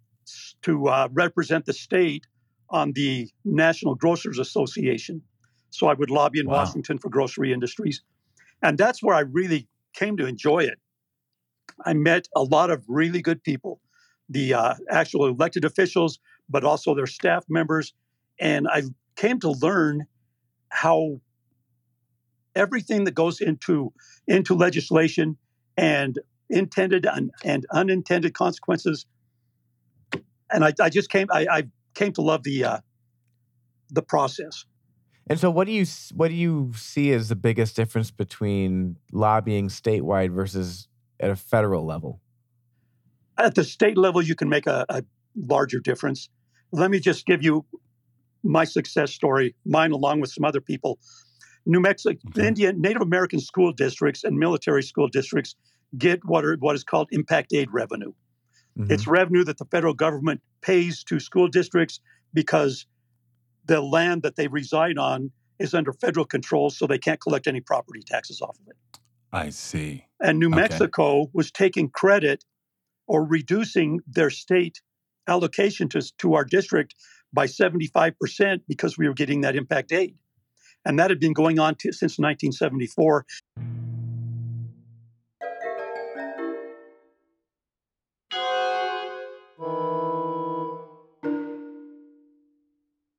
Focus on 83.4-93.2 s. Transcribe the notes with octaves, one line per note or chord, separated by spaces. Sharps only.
A#2 D#3 E3
A4 B4 D5 F5
G4 A#4 E5 F5
A4 A#4 D5 A5
D5 G5 G#5
C#4 D5 E5 A#5
E4 G4 A#4
F#4 G#4 C5 F#5
D#3 E3 E4
D4 E4 A#4 D5